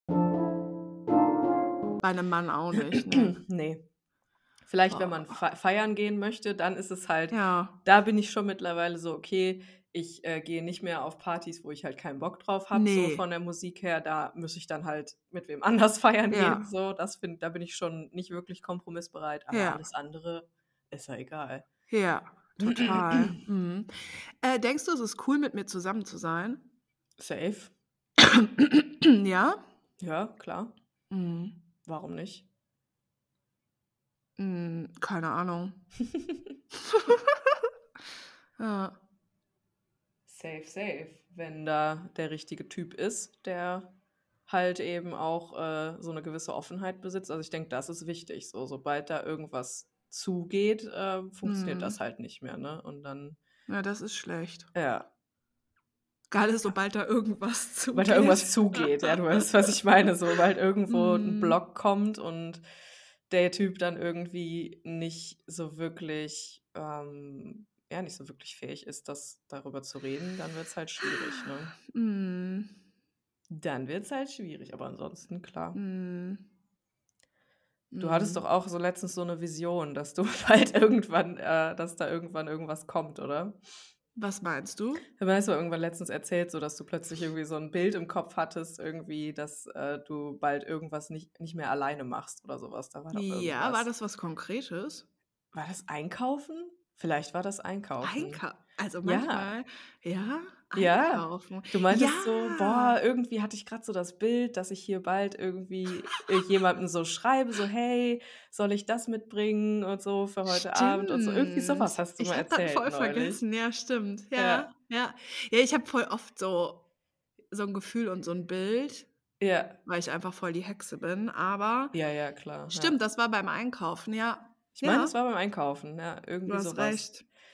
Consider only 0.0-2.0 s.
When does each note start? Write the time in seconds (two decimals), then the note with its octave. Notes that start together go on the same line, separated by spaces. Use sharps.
0.09 F3 D4 A4
0.34 E4
1.08 A#3 D4 D#4 F4 A4
1.43 C#4 F4
1.83 G#3